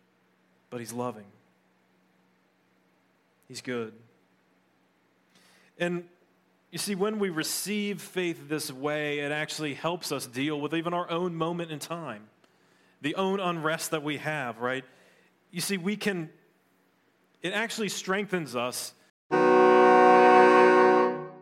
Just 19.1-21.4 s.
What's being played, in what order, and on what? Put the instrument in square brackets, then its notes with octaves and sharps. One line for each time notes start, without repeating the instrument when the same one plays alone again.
[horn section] D#3 F#3 B3 F#4